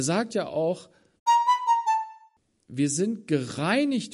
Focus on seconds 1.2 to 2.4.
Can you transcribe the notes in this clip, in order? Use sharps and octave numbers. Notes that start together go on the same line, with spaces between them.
A#5
B5
A#5
A5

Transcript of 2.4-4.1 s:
wir sind gereinigt